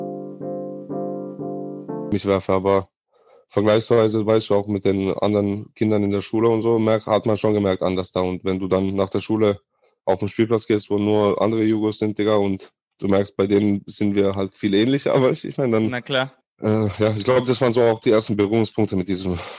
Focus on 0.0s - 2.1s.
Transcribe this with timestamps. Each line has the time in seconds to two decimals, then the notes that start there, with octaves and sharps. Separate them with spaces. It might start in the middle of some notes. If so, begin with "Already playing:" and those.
Already playing: D3 G3 C4 F4
0.40 D3 G3 C4 F4
0.89 D3 G3 C4 F4
1.39 D3 G3 C4 F4
1.88 D3 F3 A3 C4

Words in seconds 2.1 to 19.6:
mich werfe, aber vergleichsweise, weißt du, auch mit den anderen Kindern in der Schule und so, merk, hat man schon gemerkt, anders da. Und wenn du dann nach der Schule auf den Spielplatz gehst, wo nur andere Jugos sind, Digga, und du merkst, bei denen sind wir halt viel ähnlicher, aber ich, ich meine dann. Na klar. Äh, ja, ich glaube, das waren so auch die ersten Berührungspunkte mit diesem,